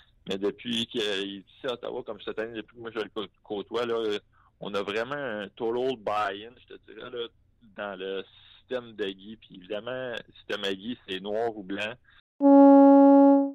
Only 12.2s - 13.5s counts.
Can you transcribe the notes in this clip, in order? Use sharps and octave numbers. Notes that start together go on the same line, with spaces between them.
C#4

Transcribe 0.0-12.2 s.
Mais depuis qu'il est ici à Ottawa, comme cette année, depuis que moi je le côtoie, là, on a vraiment un total buy-in, je te dirais, là, dans le système de Guy. Puis évidemment, le système Guy, c'est noir ou blanc.